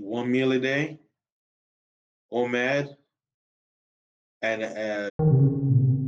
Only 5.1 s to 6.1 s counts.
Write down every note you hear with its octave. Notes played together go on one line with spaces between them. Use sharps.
D#3
C3
C#3
A#2
C3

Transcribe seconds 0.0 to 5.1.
one meal a day. OMAD, and uh,